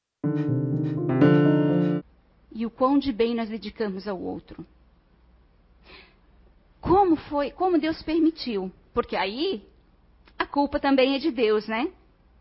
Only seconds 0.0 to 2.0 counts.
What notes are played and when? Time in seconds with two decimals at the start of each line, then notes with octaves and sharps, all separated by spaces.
0.24 D3 D#3
0.48 C3
0.72 D#3
0.97 F4
1.09 C3
1.20 D3 F3
1.45 D#4
1.68 F3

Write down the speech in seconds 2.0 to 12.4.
e o quão de bem nós dedicamos ao outro. Como foi, como Deus permitiu? Porque aí a culpa também é de Deus, né?